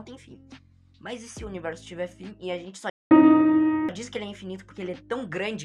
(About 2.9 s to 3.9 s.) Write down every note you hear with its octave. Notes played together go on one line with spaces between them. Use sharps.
D#4